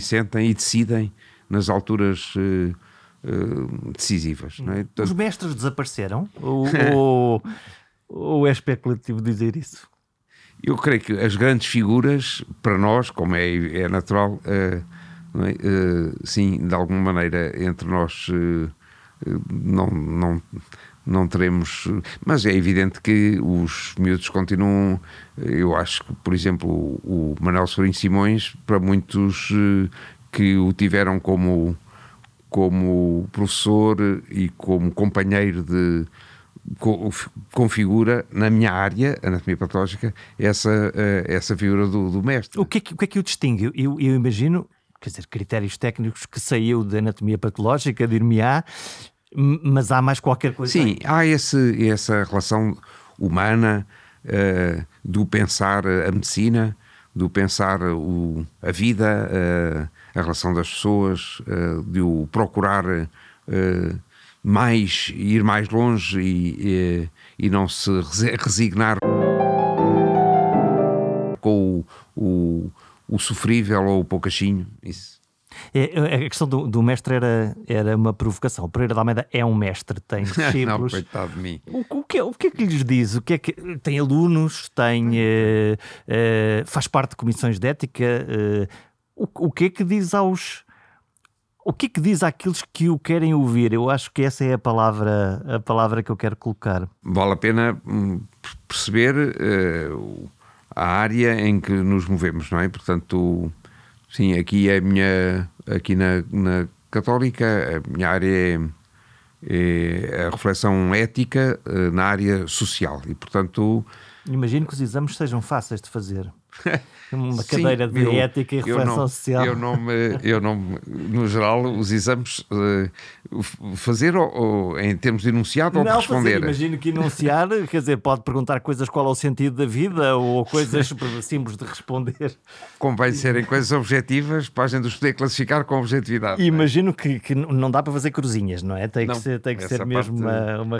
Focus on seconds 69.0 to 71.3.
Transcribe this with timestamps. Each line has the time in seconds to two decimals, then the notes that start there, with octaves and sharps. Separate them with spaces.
69.02 A2 E3 G3 C5
69.21 C#5
69.40 G5
69.58 G#5
69.77 A2 E3 G3 A5
69.96 G5
70.15 F#5
70.33 F5
70.53 C3 D#3 G#3 E5
70.77 D5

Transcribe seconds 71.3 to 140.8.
com o, o, o sofrível ou o poucachinho. Isso. É, é, a questão do, do, mestre era, era uma provocação. O Pereira da Almeida é um mestre, tem discípulos. não, coitado de mim. O, o, que, é, o que é que lhes diz? O que é que, tem alunos, tem, uh, uh, faz parte de comissões de ética. Uh, o, o que é que diz aos. O que é que diz àqueles que o querem ouvir? Eu acho que essa é a palavra, a palavra que eu quero colocar. Vale a pena hum, perceber a área em que nos movemos, não é? Portanto, sim, aqui é a minha, aqui na, na Católica, a minha área é, é a reflexão ética eh, na área social e, portanto... Imagino que os exames sejam fáceis de fazer. Uma cadeira Sim, de eu, ética e reflexão não, social. Eu não, me, eu não no geral, os exames uh, fazer ou, ou, em termos de enunciado ou de responder. Fazer, imagino que enunciar, quer dizer, pode perguntar coisas qual é o sentido da vida ou coisas simples de responder. Convém serem coisas objetivas para a gente os poder classificar com objetividade. É? Imagino é? que, que não dá para fazer cruzinhas, não é? Tem não, que ser, tem que ser mesmo uma, uma